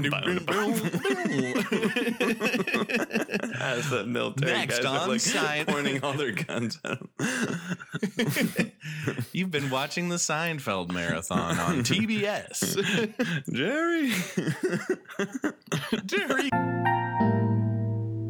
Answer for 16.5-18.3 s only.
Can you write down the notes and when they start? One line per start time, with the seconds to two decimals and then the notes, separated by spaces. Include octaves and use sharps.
16.52 A#2 F3 C4 F5 A5
16.85 G5 A#5
17.20 A2 G3 A#3 E4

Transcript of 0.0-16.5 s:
bum, bum. as the military Next guys are on like Seinfeld. pointing all their guns at him. You've been watching the Seinfeld marathon on TBS. Jerry, Jerry,